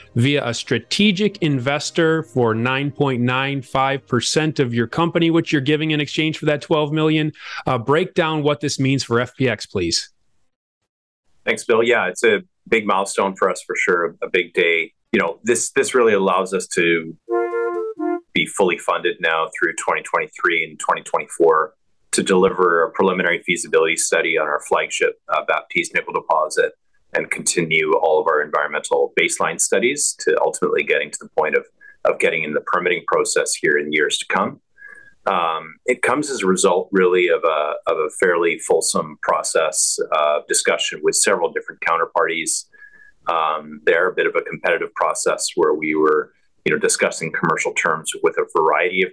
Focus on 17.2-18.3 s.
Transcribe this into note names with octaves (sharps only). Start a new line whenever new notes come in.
F4 A#4
A#4
A4
D#4 F4